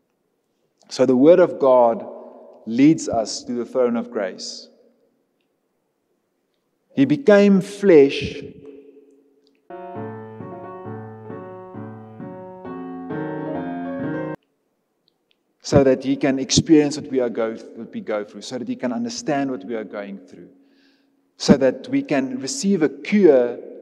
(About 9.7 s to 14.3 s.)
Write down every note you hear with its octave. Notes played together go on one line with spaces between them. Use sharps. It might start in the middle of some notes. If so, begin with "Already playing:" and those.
Already playing: F#3 F4
A2 A4
F#3 F#4
F4
F#4
A2 A4
A4
F#3 F#4
A2
F#3
F2 F#4
D#3 F#3 A4
C#4
D#4
F2 F4
C#5
D#3 F#3
C5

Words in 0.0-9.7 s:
So the Word of God leads us to the throne of grace. He became flesh